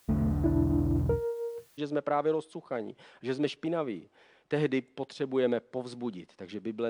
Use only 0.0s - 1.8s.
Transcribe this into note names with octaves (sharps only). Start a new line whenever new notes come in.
E1 B1 D3 A3
D4 E4
A#4